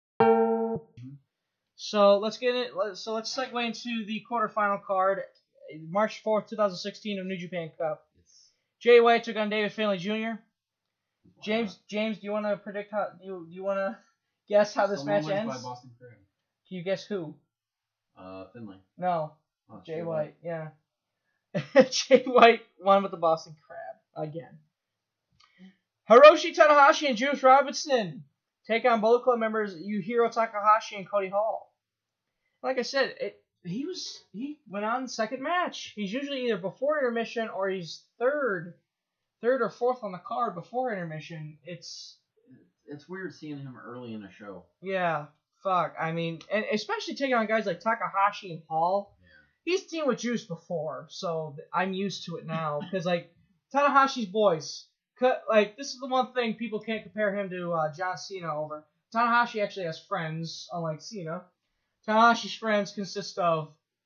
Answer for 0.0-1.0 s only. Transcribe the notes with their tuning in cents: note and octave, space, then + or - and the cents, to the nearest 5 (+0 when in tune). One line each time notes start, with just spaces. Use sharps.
A3 +30 A#4 -35 G5 +10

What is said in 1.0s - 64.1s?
Mm-hmm. So let's get it. So let's segue into the quarterfinal card, March fourth, two thousand sixteen of New Japan Cup. Jay White took on David Finlay Jr. James, James, do you want to predict how? Do you, do you want to guess how this Someone match wins ends? By Boston Crab. Can you guess who? Uh, Finlay. No. Oh, Jay White, yeah. Jay White won with the Boston Crab again. Hiroshi Tanahashi and Juice Robinson take on Bullet Club members Yujiro Takahashi and Cody Hall. Like I said, it, he was he went on the second match. He's usually either before intermission or he's third, third or fourth on the card before intermission. It's It's weird seeing him early in a show. yeah, fuck. I mean, and especially taking on guys like Takahashi and Hall. He's teamed with Juice before, so I'm used to it now. Because like Tanahashi's voice, like this is the one thing people can't compare him to uh, John Cena over. Tanahashi actually has friends, unlike Cena. Tanahashi's friends consist of